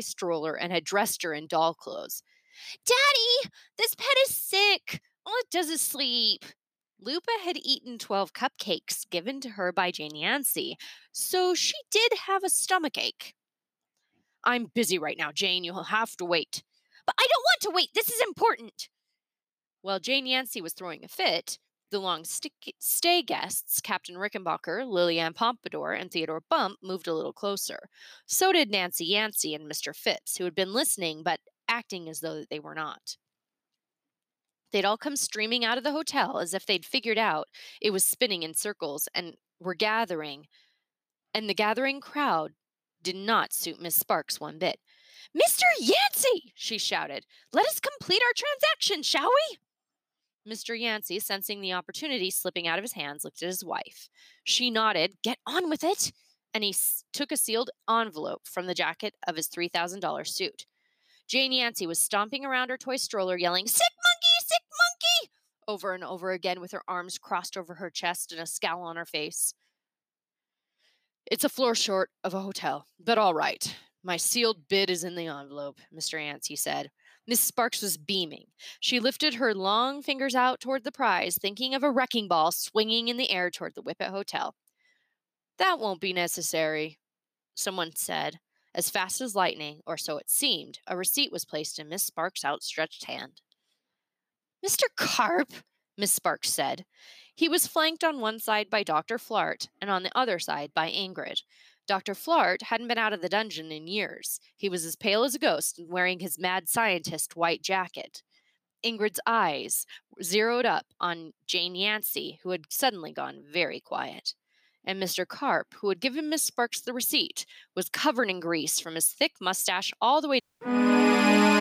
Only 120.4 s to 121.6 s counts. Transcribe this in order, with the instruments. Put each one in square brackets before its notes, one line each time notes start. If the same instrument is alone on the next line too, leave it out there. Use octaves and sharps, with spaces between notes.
[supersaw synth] G#3 D4 D#7 [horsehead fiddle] B3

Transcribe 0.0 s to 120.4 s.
stroller and had dressed her in doll clothes. Daddy, this pet is sick. All it does is sleep. Lupa had eaten 12 cupcakes given to her by Jane Yancey, so she did have a stomach ache. I'm busy right now, Jane. You'll have to wait. But I don't want to wait. This is important. While Jane Yancey was throwing a fit, the long st- stay guests, Captain Rickenbacker, Lillian Pompadour, and Theodore Bump, moved a little closer. So did Nancy Yancey and Mr. Phipps, who had been listening but acting as though they were not. They'd all come streaming out of the hotel as if they'd figured out it was spinning in circles and were gathering. And the gathering crowd did not suit Miss Sparks one bit. Mr. Yancey, she shouted, let us complete our transaction, shall we? Mr. Yancey, sensing the opportunity slipping out of his hands, looked at his wife. She nodded, Get on with it! And he s- took a sealed envelope from the jacket of his $3,000 suit. Jane Yancey was stomping around her toy stroller, yelling, Sick monkey! Sick monkey! over and over again with her arms crossed over her chest and a scowl on her face. It's a floor short of a hotel, but all right. My sealed bid is in the envelope, Mr. Yancey said. Miss Sparks was beaming. She lifted her long fingers out toward the prize, thinking of a wrecking ball swinging in the air toward the Whippet Hotel. That won't be necessary, someone said. As fast as lightning, or so it seemed, a receipt was placed in Miss Sparks' outstretched hand. Mr. Carp, Miss Sparks said. He was flanked on one side by Dr. Flart and on the other side by Ingrid. Dr. Flart hadn't been out of the dungeon in years. He was as pale as a ghost and wearing his mad scientist white jacket. Ingrid's eyes zeroed up on Jane Yancey, who had suddenly gone very quiet. And Mr. Carp, who had given Miss Sparks the receipt, was covered in grease from his thick mustache all the way